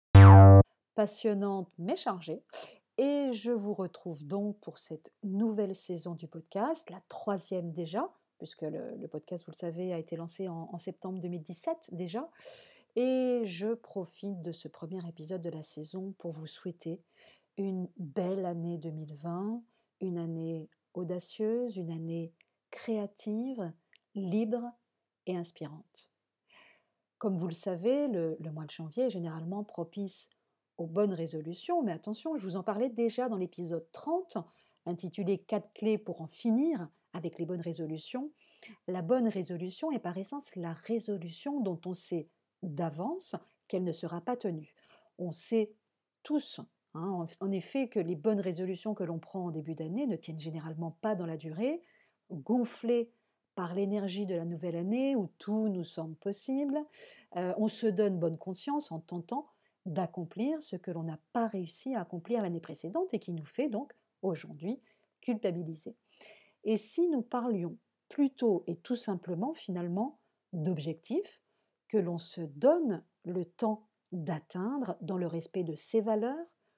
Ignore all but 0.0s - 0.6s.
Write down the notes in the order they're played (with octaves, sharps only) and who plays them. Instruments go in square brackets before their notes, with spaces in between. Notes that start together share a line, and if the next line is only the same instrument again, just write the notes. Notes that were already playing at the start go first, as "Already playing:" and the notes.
[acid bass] G2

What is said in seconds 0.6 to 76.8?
passionnante mais chargée. Et je vous retrouve donc pour cette nouvelle saison du podcast, la troisième déjà, puisque le, podcast, vous le savez, a été lancé en, septembre 2017 déjà. Et je profite de ce premier épisode de la saison pour vous souhaiter une belle année 2020, une année audacieuse, une année créative, libre et inspirante. Comme vous le savez, le, le mois de janvier est généralement propice aux bonnes résolutions, mais attention, je vous en parlais déjà dans l'épisode 30, intitulé 4 clés pour en finir avec les bonnes résolutions. La bonne résolution est par essence la résolution dont on sait d'avance qu'elle ne sera pas tenue. On sait tous, hein, en effet, que les bonnes résolutions que l'on prend en début d'année ne tiennent généralement pas dans la durée, gonflées par l'énergie de la nouvelle année où tout nous semble possible. Euh, on se donne bonne conscience en tentant d'accomplir ce que l'on n'a pas réussi à accomplir l'année précédente et qui nous fait donc aujourd'hui culpabiliser. Et si nous parlions plutôt et tout simplement finalement d'objectifs que l'on se donne le temps d'atteindre dans le respect de ses valeurs,